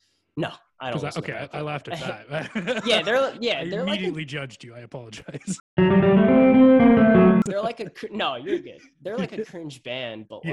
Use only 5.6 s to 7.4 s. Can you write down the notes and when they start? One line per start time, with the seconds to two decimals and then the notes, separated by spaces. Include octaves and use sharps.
5.78 F#3
5.90 G3
6.03 G3
6.17 A3
6.28 C4
6.54 C4
6.80 A#3
6.97 A3
7.14 F#3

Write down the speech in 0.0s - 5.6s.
No, I don't. 'Cause I- okay, I, I laughed at that. yeah, they're yeah, they're like a immediately judged you. I apologize.